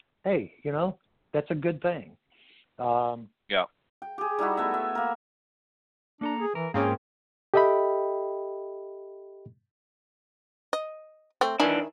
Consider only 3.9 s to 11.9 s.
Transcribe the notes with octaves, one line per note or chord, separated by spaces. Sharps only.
G5
G4 G#4
G3 D#4 E4 F#4
A3 B3 E5
E5
A#3 A#4
A#3 D4 A4 A#5
G#4
E3 A#4
G#2 A#3 C4 C#4 F4 G#4 G5
G4 A4 D#5 E5 G5 B5
D#5
A3 C4
D#3 E3 D4 E4 G#5